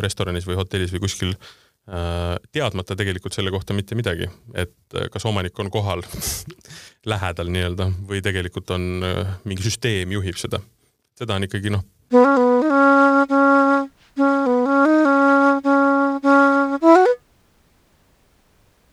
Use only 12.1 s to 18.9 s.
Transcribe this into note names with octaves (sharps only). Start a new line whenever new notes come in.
B3
C#4
B3
D#4
C#4
C#4
C#4
B3
C#4
D#4
C#4
C#4
C#4
E4
F#4
B4